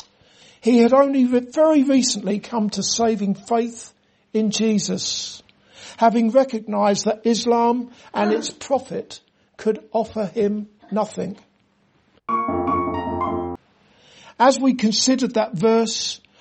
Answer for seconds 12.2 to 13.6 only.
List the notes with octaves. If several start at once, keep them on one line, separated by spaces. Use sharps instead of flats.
A#3 C#6
F2
F2 C#6
F2
A#5
F2
C6
F2